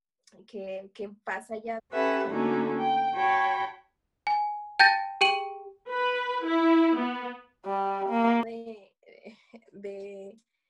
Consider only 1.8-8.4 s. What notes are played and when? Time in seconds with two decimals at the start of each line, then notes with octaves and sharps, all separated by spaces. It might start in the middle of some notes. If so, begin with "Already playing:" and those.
1.92 C#4 G4 A4 B4 E5 F#5
2.27 D3 A3 A#3 C#4 D#4 F#4
2.79 G5
3.15 F#4 C#5 G5 A5 B5
4.27 G#5
4.79 G5 A5 G6 A6 A#6 D#7
5.21 G4 G#4 G5 D#7 F#7
5.90 B4
6.44 E4
6.96 B3
7.66 G3
8.09 A#3